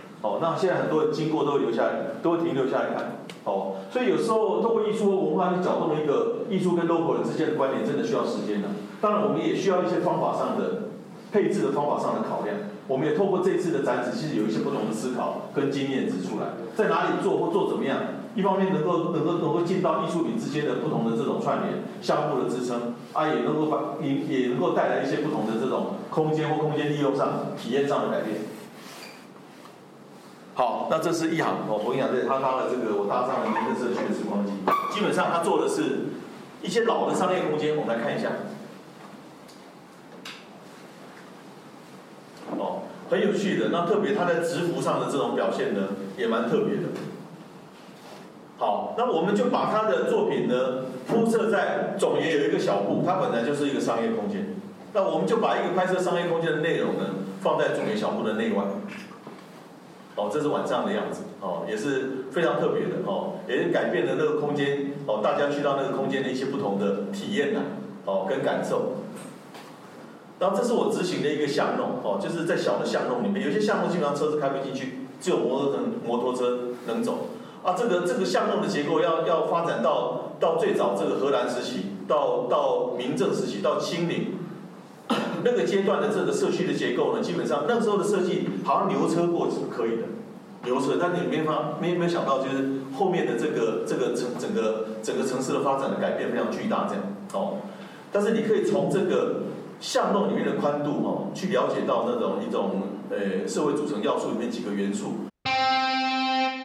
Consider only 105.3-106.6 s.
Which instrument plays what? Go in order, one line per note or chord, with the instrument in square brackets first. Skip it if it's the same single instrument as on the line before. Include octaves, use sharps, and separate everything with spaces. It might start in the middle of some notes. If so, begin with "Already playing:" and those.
[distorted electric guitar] C4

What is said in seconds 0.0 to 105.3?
哦，那现在很多人经过都会留下来，都会停留下来看。哦，所以有时候通过艺术和文化去搅动一个艺术跟 local 之间的关联，真的需要时间的。当然，我们也需要一些方法上的配置的方法上的考量。我们也透过这次的展示，其实有一些不同的思考跟经验指出来，在哪里做或做怎么样。一方面能够能够能够进到艺术品之间的不同的这种串联，相互的支撑啊，也能够把也也能够带来一些不同的这种空间或空间利用上体验上的改变。好，那这是一行哦，冯一航这他搭了这个我搭上了一个社区的时光机，基本上他做的是一些老的商业空间，我们来看一下。哦，很有趣的，那特别他在直幅上的这种表现呢，也蛮特别的。好，那我们就把他的作品呢铺设在总也有一个小布，它本来就是一个商业空间。那我们就把一个拍摄商业空间的内容呢放在总也小布的内外。哦，这是晚上的样子，哦，也是非常特别的，哦，也是改变了那个空间，哦，大家去到那个空间的一些不同的体验呐，哦，跟感受。然后这是我执行的一个巷弄，哦，就是在小的巷弄里面，有些巷弄基本上车子开不进去，只有摩托车摩托车能走。啊，这个这个巷弄的结构要要发展到到最早这个荷兰时期，到到明郑时期，到清领。那个阶段的这个社区的结构呢，基本上那时候的设计好像牛车过是可以的，牛车，但你没法没没有想到，就是后面的这个这个城整个整个城市的发展的改变非常巨大，这样哦。但是你可以从这个巷弄里面的宽度哦，去了解到那种一种呃社会组成要素里面几个元素